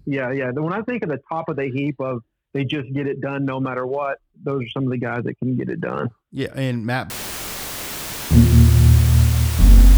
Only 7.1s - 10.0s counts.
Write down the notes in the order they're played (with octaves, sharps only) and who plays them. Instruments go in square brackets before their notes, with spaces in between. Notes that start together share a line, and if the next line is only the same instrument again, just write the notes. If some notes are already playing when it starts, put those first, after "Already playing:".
[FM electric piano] D#2 A#2
[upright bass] F#1 C4